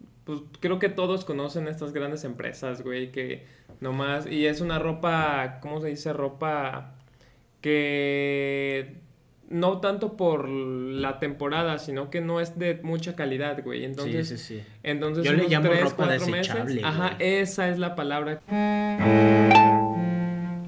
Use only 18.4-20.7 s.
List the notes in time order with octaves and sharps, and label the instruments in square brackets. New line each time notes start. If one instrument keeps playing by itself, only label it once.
[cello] G#3
A2 G#3
[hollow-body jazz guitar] G5 A5
[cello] F3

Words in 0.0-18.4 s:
pues creo que todos conocen estas grandes empresas, güey, que nomás y es una ropa, ¿cómo se dice? Ropa que no tanto por la temporada, sino que no es de mucha calidad, güey. Entonces, sí, sí, sí. entonces Yo le unos llamo tres, ropa cuatro desechable, meses, ajá, esa es la palabra